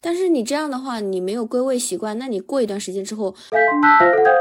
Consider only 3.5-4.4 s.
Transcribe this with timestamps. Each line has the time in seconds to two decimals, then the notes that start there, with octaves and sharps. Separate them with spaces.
3.52 A4 E5 F5 G#5 G6 B6
3.68 D4 C6
3.83 A5 E6 F#6 G6 B6
4.00 F4 C5 E5 F5 F6 A#6
4.13 A4 F#5
4.25 C5 F5 G5 D#6 G6 G#6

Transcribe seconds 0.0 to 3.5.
但是你这样的话，你没有归位习惯，那你过一段时间之后，